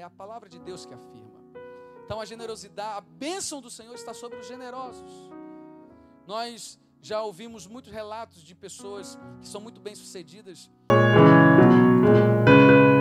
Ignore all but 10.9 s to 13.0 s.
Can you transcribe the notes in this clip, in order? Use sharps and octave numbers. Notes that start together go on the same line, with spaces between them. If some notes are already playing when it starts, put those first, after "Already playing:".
Already playing: A#2 G#3 C#5
C#3 E3 G#3
B2 F#3
A#2 G#3
C#3 G#3 B4
B4